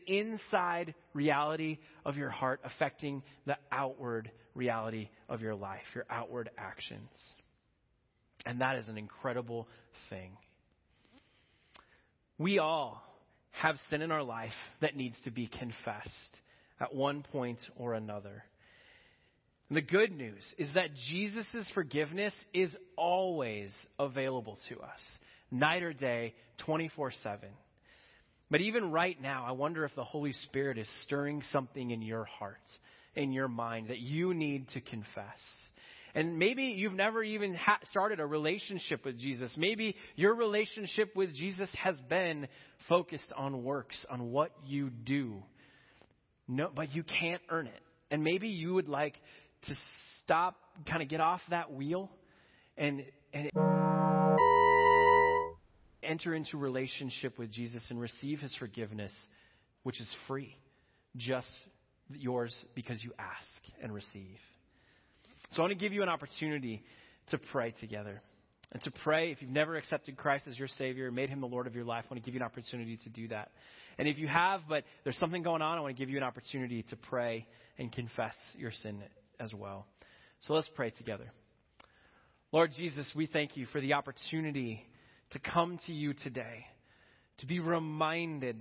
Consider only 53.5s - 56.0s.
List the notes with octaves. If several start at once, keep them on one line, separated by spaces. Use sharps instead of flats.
D#3 F#3
E2 A#5 B5